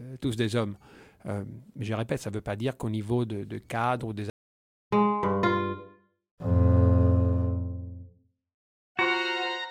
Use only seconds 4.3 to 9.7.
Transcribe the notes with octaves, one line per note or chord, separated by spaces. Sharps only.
G#3
G2
F4
F2 A2
F4 F#4 C5 F#5 A#5 C6 F6 F#6